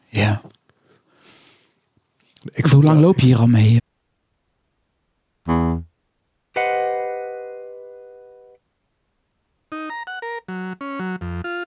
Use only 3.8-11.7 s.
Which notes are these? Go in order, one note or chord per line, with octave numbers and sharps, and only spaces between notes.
E2
G4 B4 C5 D#5 F#5
D#4
A#5
F#5
A#4
F#3
C#4
F#3
F2
F4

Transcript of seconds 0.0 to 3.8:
Ja. Ik Hoe lang loop je hier al mee?